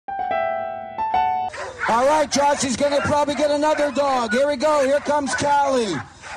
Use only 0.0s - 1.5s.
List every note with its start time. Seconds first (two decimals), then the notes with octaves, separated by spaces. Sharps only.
0.08 G5
0.19 F#5
0.31 E5 G5
0.98 A5
1.14 F#5 A5